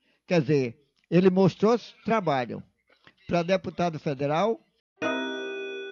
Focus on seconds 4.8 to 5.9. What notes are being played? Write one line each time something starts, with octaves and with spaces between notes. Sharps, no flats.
C4 D#4 E4 G4 A#4 D#5 F#6 D#7